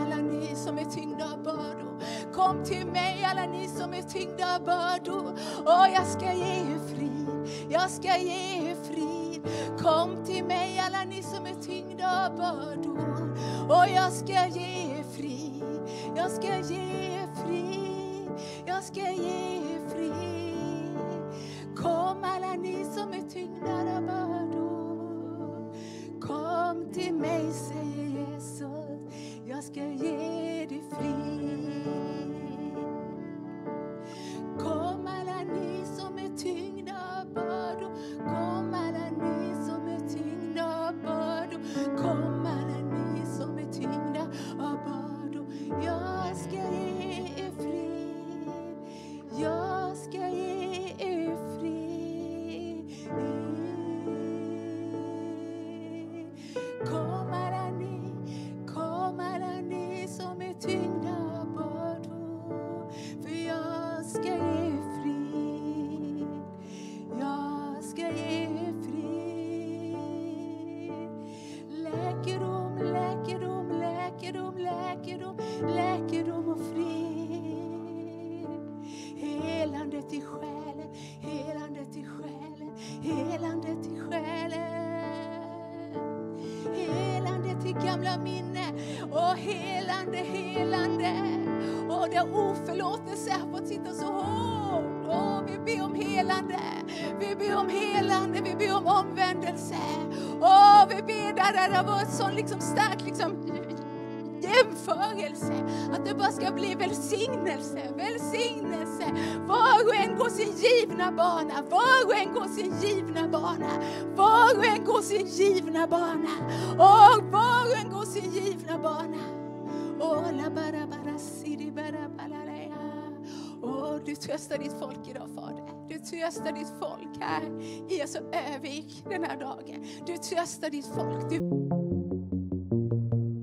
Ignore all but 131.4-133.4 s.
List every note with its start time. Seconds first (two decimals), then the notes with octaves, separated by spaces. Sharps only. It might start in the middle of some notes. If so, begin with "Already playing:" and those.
Already playing: F3
131.52 C#3
131.71 F3
131.91 F#2
132.11 F#2
132.32 F#2
132.52 F#2
132.72 A#2
132.91 A#2
133.12 A#2